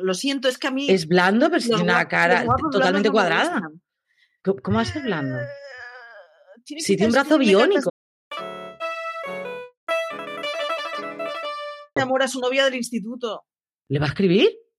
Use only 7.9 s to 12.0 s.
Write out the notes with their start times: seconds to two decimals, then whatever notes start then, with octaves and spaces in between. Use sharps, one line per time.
8.32 D5
8.37 D2 C#3 F#3 A3 E5
8.81 E5
9.24 D2 C#3 F#3 A3 C#5
9.45 B4
9.89 E5
10.10 C#3 E3 G#3 D4 D5
10.19 E5
10.27 D5
10.35 E5
10.43 D5
10.52 E5
10.60 D5
10.68 E5
10.77 D5
10.85 E5
10.93 D5
10.97 C#3 E3 G#3 D4 E5
11.10 D5
11.18 E5
11.26 D5
11.35 E5
11.43 D5